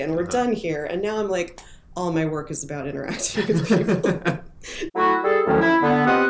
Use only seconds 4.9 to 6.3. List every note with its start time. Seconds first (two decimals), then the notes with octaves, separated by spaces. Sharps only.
4.96 F#3 A3 E4 F#4
5.23 G3 G#4 A4
5.46 D2 A2 D#3 F3 F#3 C#4
5.61 E4
5.82 D3 B3
6.05 B3 C4 F4 G4 D#5 F#5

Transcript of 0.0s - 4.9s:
and we're done here. And now I'm like, all my work is about interacting with people.